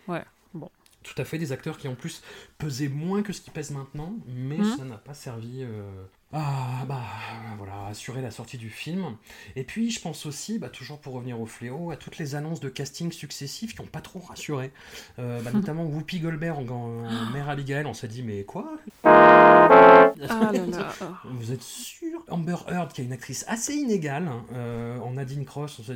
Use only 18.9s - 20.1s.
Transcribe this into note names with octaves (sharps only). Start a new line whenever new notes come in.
E3 G#3 A#3 D#4 F4
F3 A3 C4 C#4 A4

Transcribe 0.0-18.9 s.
Ouais, bon. Tout à fait, des acteurs qui en plus pesaient moins que ce qu'ils pèsent maintenant, mais Mhm. ça n'a pas servi euh, à bah, voilà, assurer la sortie du film. Et puis je pense aussi, bah, toujours pour revenir au fléau, à toutes les annonces de casting successifs qui n'ont pas trop rassuré. Euh, bah, notamment Whoopi Goldberg en, en mère Abigail, on s'est dit mais quoi?